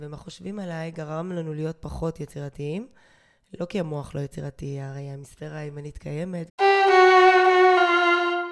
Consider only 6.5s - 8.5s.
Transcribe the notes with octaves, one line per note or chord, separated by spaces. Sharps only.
G4
F#4
F#4
F4